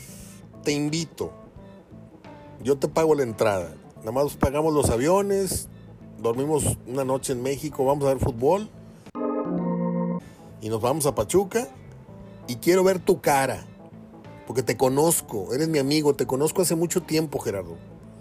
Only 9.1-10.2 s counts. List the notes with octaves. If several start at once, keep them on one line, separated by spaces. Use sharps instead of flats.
B3 D4 G#4 A4 C5 D#5
F3 C4 D4 E4 F#4
F3 A#3 A#4 C5